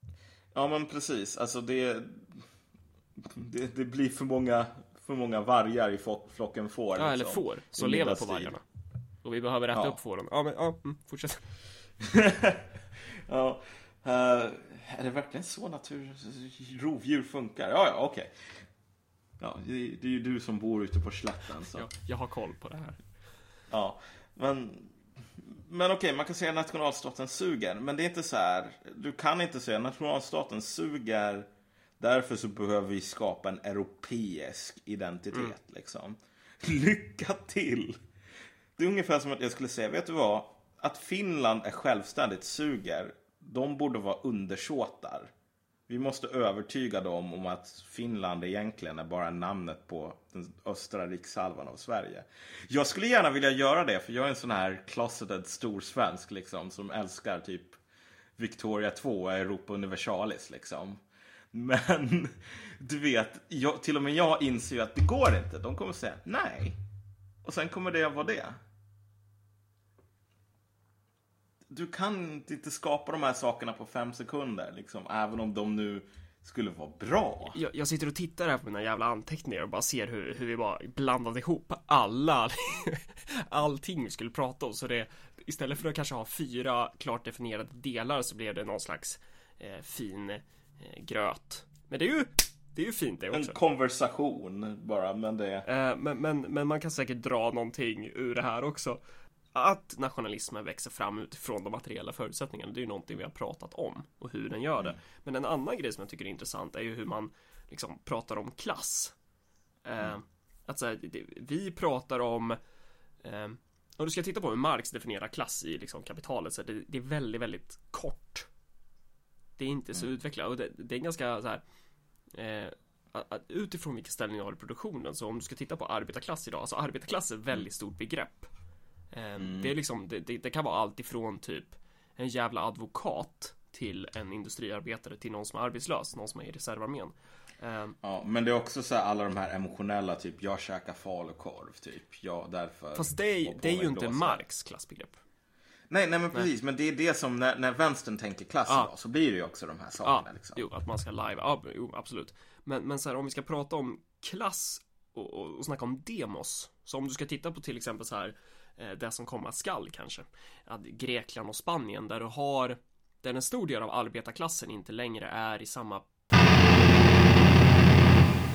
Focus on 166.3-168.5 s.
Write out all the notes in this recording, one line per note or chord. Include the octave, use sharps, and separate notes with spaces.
B1 F2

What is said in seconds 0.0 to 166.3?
Ja, men precis. Alltså det, det, det blir för många, för många vargar i flocken får. Ja, liksom, eller får som lever på vargarna. Och vi behöver rätta ja. upp fåren. Ja, men ja, mm, fortsätt. ja, uh, är det verkligen så natur rovdjur funkar? Ja, ja, okej. Okay. Ja, det, är ju du som bor ute på slätten. Så. Jag, jag har koll på det här. Ja, men men okej, okay, man kan säga att nationalstaten suger. Men det är inte så här. Du kan inte säga att nationalstaten suger. Därför så behöver vi skapa en europeisk identitet. Mm. Liksom. Lycka till! Det är ungefär som att jag skulle säga, vet du vad? Att Finland är självständigt suger. De borde vara undersåtar. Vi måste övertyga dem om att Finland egentligen är bara namnet på den östra rikshalvan av Sverige. Jag skulle gärna vilja göra det, för jag är en sån här closeted storsvensk liksom, som älskar typ Victoria 2 och Europa Universalis liksom. Men du vet, jag, till och med jag inser ju att det går inte. De kommer säga nej. Och sen kommer det vara det. Du kan inte skapa de här sakerna på fem sekunder, liksom, även om de nu skulle vara bra. Jag, jag sitter och tittar här på mina jävla anteckningar och bara ser hur, hur vi bara blandade ihop alla, allting vi skulle prata om. Så det, istället för att kanske ha fyra klart definierade delar så blev det någon slags eh, fin eh, gröt. Men det är ju det är ju fint det också. En konversation bara, men det... Eh, men, men, men man kan säkert dra någonting ur det här också. Att nationalismen växer fram utifrån de materiella förutsättningarna, det är ju någonting vi har pratat om och hur den gör det. Mm. Men en annan grej som jag tycker är intressant är ju hur man liksom pratar om klass. Eh, mm. Att så här, vi pratar om eh, om du ska titta på hur Marx definierar klass i liksom kapitalet så det, det är väldigt, väldigt kort. Det är inte så mm. utvecklat och det, det, är ganska så här eh, utifrån vilken ställning du har i produktionen så om du ska titta på arbetarklass idag, alltså arbetarklass är ett väldigt stort begrepp. Eh, mm. Det är liksom, det, det, kan vara allt ifrån typ en jävla advokat till en industriarbetare till någon som är arbetslös, någon som är i reservarmén. Um, ja, men det är också så här, alla de här emotionella, typ jag käkar falukorv, typ. Ja, därför. Fast det är, det är ju inte Marx klassbegrepp. Nej, nej men precis. Nej. Men det är det som, när, när vänstern tänker klass ah. idag, så blir det ju också de här sakerna. Ah, liksom. Jo, att man ska live. Ja, jo, absolut. Men, men så här, om vi ska prata om klass och, och, och snacka om demos. Så om du ska titta på till exempel så här, Eh, det som komma skall kanske. Att Grekland och Spanien, där du har, där en stor del av arbetarklassen inte längre är i samma